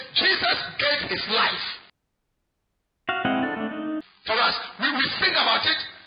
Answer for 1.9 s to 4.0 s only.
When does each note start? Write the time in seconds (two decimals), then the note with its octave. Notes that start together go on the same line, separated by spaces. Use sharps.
3.09 F#4 F5
3.25 G#3 C4 E4 D#5 F#5
3.43 D4 A4
3.56 A3 D4
3.71 D#4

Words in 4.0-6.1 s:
for us, we, we think about it,